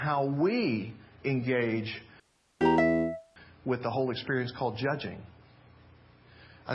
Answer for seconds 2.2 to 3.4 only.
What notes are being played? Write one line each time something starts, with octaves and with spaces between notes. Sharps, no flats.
E2 G4 A#5
E5